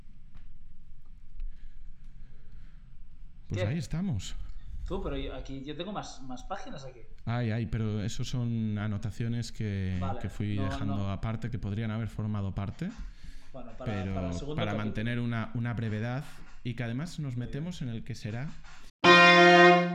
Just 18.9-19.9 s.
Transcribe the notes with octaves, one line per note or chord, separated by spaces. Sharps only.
F3 D#4 F4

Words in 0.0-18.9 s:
Pues ahí estamos. Tú, pero aquí yo tengo más, más páginas aquí. Ay, ay, pero eso son anotaciones que, fui dejando aparte, que podrían haber formado parte. Bueno, para, pero para, mantener una, brevedad y que además nos metemos en el que será